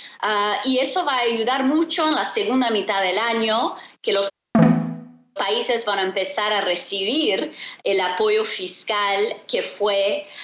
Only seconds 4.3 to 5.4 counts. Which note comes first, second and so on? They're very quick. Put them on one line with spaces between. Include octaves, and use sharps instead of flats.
A3 E3 B3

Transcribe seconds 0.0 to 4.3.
ah, y eso va a ayudar mucho en la segunda mitad del año que los